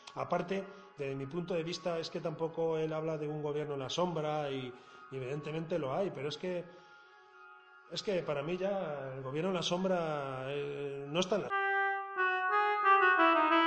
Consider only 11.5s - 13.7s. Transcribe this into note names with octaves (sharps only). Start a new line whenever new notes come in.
G4
F#4
G#4
G4
F#4
E4
D#4
E4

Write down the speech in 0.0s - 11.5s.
aparte, desde mi punto de vista, es que tampoco él habla de un gobierno en la sombra y, evidentemente lo hay, pero es que es que para mí ya el gobierno en la sombra eh, no está en la